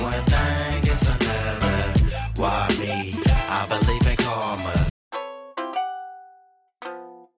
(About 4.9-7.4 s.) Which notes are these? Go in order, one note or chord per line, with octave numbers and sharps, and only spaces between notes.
C4 A4 B4 C#5
C4 E4 F4 G4
G4 F#5
F3 B3